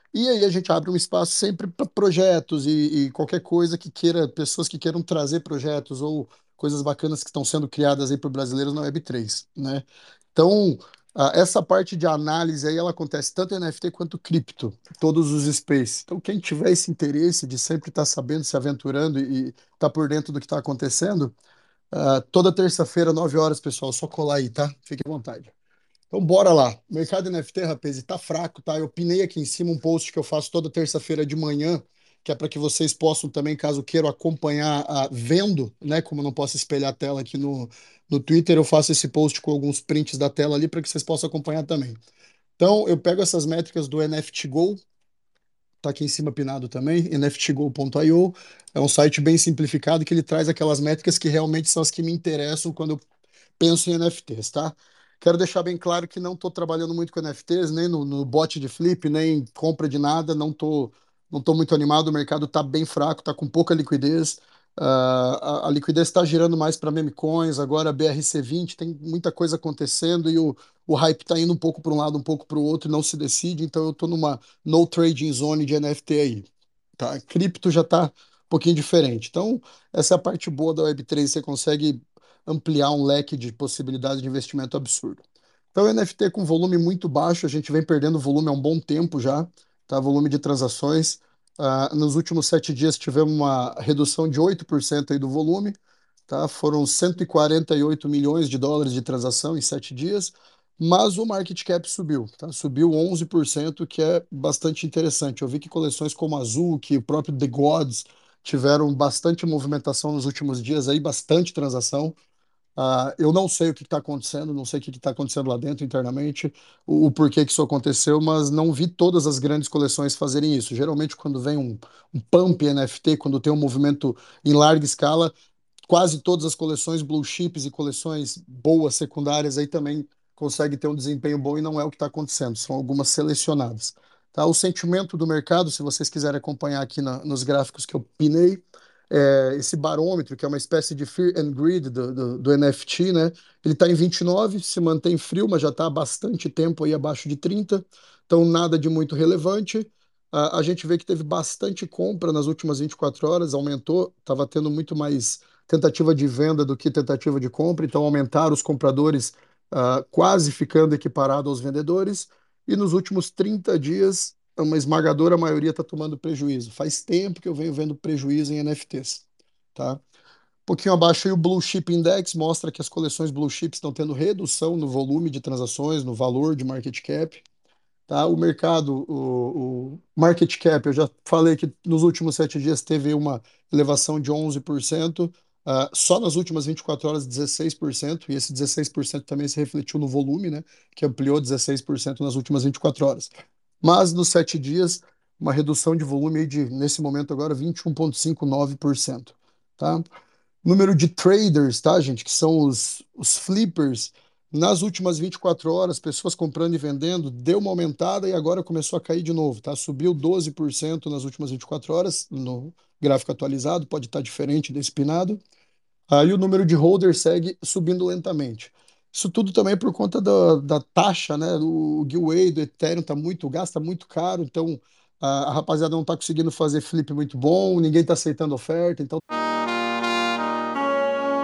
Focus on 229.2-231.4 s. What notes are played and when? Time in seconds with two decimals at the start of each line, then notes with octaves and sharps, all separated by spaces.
229.30 A#2 G3 D#4
229.66 F4
230.02 F4
230.38 D#4
230.75 A#2 G#3 C#4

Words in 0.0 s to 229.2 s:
E aí a gente abre um espaço sempre para projetos e, e, qualquer coisa que queira, pessoas que queiram trazer projetos ou coisas bacanas que estão sendo criadas aí por brasileiros na Web3, né? Então, essa parte de análise aí, ela acontece tanto em NFT quanto cripto, todos os spaces. Então, quem tiver esse interesse de sempre estar tá sabendo, se aventurando e estar tá por dentro do que está acontecendo, Uh, toda terça-feira, 9 horas, pessoal. Só colar aí, tá? Fique à vontade. Então, bora lá. Mercado NFT, rapaz, tá fraco, tá? Eu pinei aqui em cima um post que eu faço toda terça-feira de manhã, que é para que vocês possam também, caso queiram acompanhar uh, vendo, né? Como eu não posso espelhar a tela aqui no, no Twitter, eu faço esse post com alguns prints da tela ali para que vocês possam acompanhar também. Então, eu pego essas métricas do NFT Go, tá aqui em cima pinado também, nftgo.io. É um site bem simplificado que ele traz aquelas métricas que realmente são as que me interessam quando eu penso em NFTs, tá? Quero deixar bem claro que não estou trabalhando muito com NFTs, nem no, no bot de flip, nem compra de nada, não estou não tô muito animado, o mercado está bem fraco, está com pouca liquidez. Uh, a, a, liquidez está girando mais para meme coins, agora BRC20, tem muita coisa acontecendo e o, o hype está indo um pouco para um lado, um pouco para o outro e não se decide, então eu estou numa no trading zone de NFT aí. Tá? Cripto já está um pouquinho diferente. Então, essa é a parte boa da Web3, você consegue ampliar um leque de possibilidades de investimento absurdo. Então, NFT com volume muito baixo, a gente vem perdendo volume há um bom tempo já, tá? Volume de transações. Uh, nos últimos sete dias tivemos uma redução de 8% aí do volume, tá? Foram 148 milhões de dólares de transação em sete dias, mas o market cap subiu, tá? Subiu 11%, que é bastante interessante. Eu vi que coleções como Azul, que o próprio The Gods tiveram bastante movimentação nos últimos dias aí, bastante transação. Uh, eu não sei o que está acontecendo, não sei o que está acontecendo lá dentro internamente, o, o, porquê que isso aconteceu, mas não vi todas as grandes coleções fazerem isso. Geralmente, quando vem um, um pump NFT, quando tem um movimento em larga escala, quase todas as coleções blue chips e coleções boas secundárias aí também conseguem ter um desempenho bom e não é o que está acontecendo, são algumas selecionadas. Tá? O sentimento do mercado, se vocês quiserem acompanhar aqui na, nos gráficos que eu pinei, é, esse barômetro, que é uma espécie de Fear and Greed do, do, do NFT, né? Ele está em 29, se mantém frio, mas já está há bastante tempo aí abaixo de 30, então nada de muito relevante. A, a gente vê que teve bastante compra nas últimas 24 horas, aumentou, estava tendo muito mais tentativa de venda do que tentativa de compra, então aumentaram os compradores, uh, quase ficando equiparado aos vendedores, e nos últimos 30 dias uma esmagadora maioria está tomando prejuízo. Faz tempo que eu venho vendo prejuízo em NFTs. Tá? Um pouquinho abaixo aí o Blue Chip Index mostra que as coleções Blue Chips estão tendo redução no volume de transações, no valor de market cap. Tá? O mercado, o, o market cap, eu já falei que nos últimos sete dias teve uma elevação de 11%, uh, ah, só nas últimas 24 horas 16%, e esse 16% também se refletiu no volume, né, que ampliou 16% nas últimas 24 horas mas nos sete dias, uma redução de volume de, nesse momento agora, 21,59%. Tá? Número de traders, tá, gente, que são os, os flippers, nas últimas 24 horas, pessoas comprando e vendendo, deu uma aumentada e agora começou a cair de novo, tá? Subiu 12% nas últimas 24 horas, no gráfico atualizado, pode estar diferente desse pinado. Aí o número de holders segue subindo lentamente. Isso tudo também por conta da, da taxa, né? O giveaway do Ethereum tá muito, gasta muito caro, então a, a rapaziada não está conseguindo fazer flip muito bom, ninguém está aceitando oferta, então